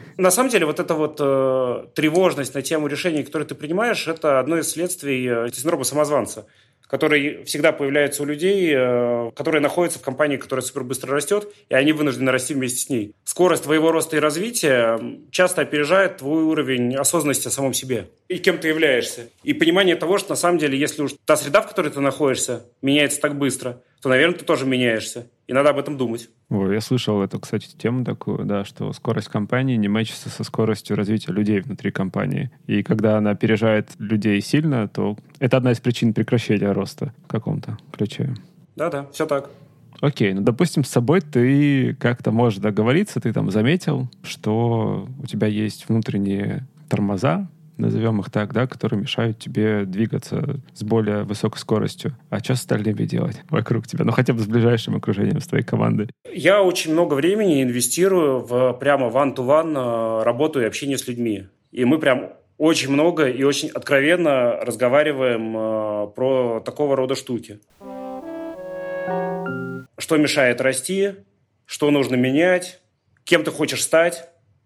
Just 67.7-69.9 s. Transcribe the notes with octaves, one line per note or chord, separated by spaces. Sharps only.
G3 C4
F#2 D4 E4
E3 F#3 C#5
F3 G4 F#5 A#5
B2 C4 F6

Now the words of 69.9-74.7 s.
Что мешает расти, что нужно менять, кем ты хочешь стать,